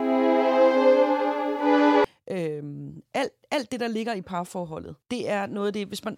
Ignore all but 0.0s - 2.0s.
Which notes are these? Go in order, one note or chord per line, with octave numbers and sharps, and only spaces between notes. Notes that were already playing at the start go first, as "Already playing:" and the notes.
Already playing: C4 E4 G#4
C5
D4 G#4
D4 G#4 B4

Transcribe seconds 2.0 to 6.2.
øhm, alt, alt det, der ligger i parforholdet, det er noget af det, hvis man,